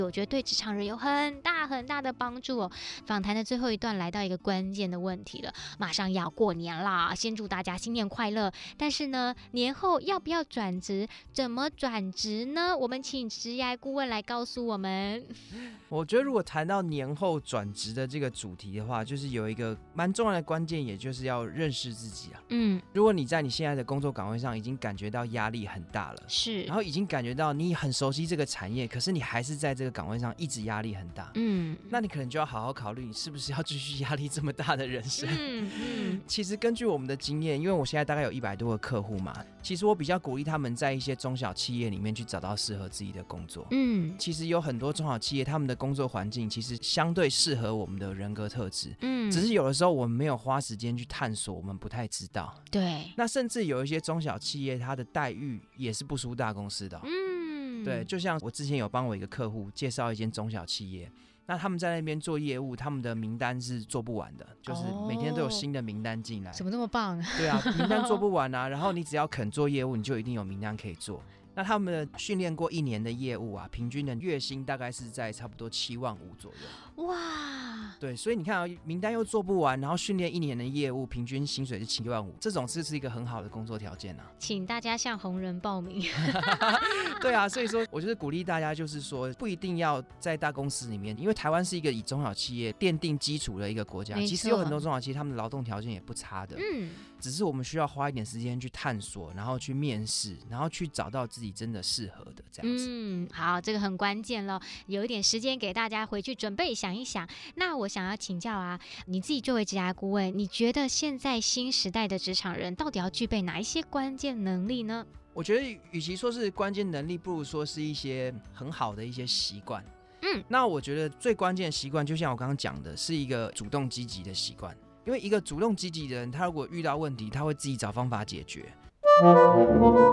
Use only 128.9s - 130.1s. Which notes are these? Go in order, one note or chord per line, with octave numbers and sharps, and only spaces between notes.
D5
F3
B4
A#2
D2
A#3
B4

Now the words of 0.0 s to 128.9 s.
我觉得对职场人有很大很大的帮助哦。访谈的最最后一段来到一个关键的问题了，马上要过年啦，先祝大家新年快乐。但是呢，年后要不要转职？怎么转职呢？我们请职业顾问来告诉我们。我觉得如果谈到年后转职的这个主题的话，就是有一个蛮重要的关键，也就是要认识自己啊。嗯，如果你在你现在的工作岗位上已经感觉到压力很大了，是，然后已经感觉到你很熟悉这个产业，可是你还是在这个岗位上一直压力很大，嗯，那你可能就要好好考虑，你是不是。要继续压力这么大的人生，嗯嗯，其实根据我们的经验，因为我现在大概有一百多个客户嘛，其实我比较鼓励他们在一些中小企业里面去找到适合自己的工作。嗯，其实有很多中小企业，他们的工作环境其实相对适合我们的人格特质。嗯，只是有的时候我们没有花时间去探索，我们不太知道。对，那甚至有一些中小企业，它的待遇也是不输大公司的。嗯，对，就像我之前有帮我一个客户介绍一间中小企业。那他们在那边做业务，他们的名单是做不完的，就是每天都有新的名单进来。怎么那么棒？对啊，名单做不 完啊。然后你只要肯做业务，你就一定有名单可以做。那他们的训练过一年的业务啊，平均的月薪大概是在差不多七万五左右。哇！对，所以你看啊，名单又做不完，然后训练一年的业务，平均薪水是七万五，这种是是一个很好的工作条件啊。请大家向红人报名。对啊，所以说我就是鼓励大家，就是说不一定要在大公司里面，因为台湾是一个以中小企业奠定基础的一个国家，其实有很多中小企业他们的劳动条件也不差的。嗯，只是我们需要花一点时间去探索，然后去面试，然后去找到自己真的适合的这样子。嗯，好，这个很关键了，有一点时间给大家回去准备想一想。那我想要请教啊，你自己作为职涯顾问，你觉得现在新时代的职场人到底要具备哪一些关键能力呢？我觉得，与其说是关键能力，不如说是一些很好的一些习惯。嗯，那我觉得最关键的习惯，就像我刚刚讲的，是一个主动积极的习惯。因为一个主动积极的人，他如果遇到问题，他会自己找方法解决。